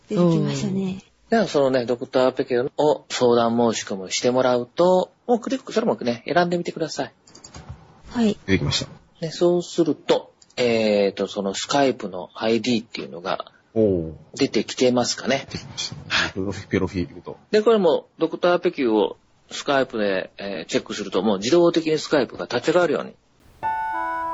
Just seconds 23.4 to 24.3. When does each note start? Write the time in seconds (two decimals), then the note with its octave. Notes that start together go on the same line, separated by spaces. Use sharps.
23.63 F#5 A5
23.93 E4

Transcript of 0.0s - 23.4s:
出てきましたね。では、そのね、ドクターペケを相談申し込みしてもらうと、もうクリック、それもね、選んでみてください。はい。出てきました。ね、そうすると、えっ、と、そのスカイプの ID っていうのがおー。出てきてますかね。出てきました。プロフィプロフィールと。で、これもドクターペキューをスカイプで、えーチェックすると、もう自動的にスカイプが立ち上がるように